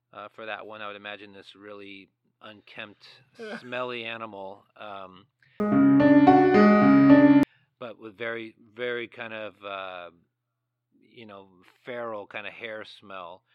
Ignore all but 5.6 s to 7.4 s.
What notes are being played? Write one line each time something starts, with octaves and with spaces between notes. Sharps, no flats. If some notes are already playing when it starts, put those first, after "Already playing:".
Already playing: G#3
C#3
D4
F#4
G#3
C#3
D4